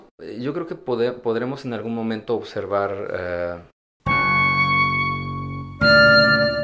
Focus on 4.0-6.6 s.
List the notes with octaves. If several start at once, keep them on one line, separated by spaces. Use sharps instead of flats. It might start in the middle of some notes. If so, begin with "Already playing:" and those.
F#1 F#2 C#6
D2 A#2 C#3 D5 F6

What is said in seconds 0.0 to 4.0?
eh, yo creo que pode- podremos en algún momento observar eh,